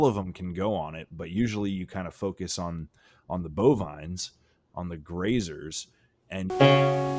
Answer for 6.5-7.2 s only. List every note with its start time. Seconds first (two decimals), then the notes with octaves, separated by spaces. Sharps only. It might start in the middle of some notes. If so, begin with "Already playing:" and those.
Already playing: F#4
6.60 C#3 C#4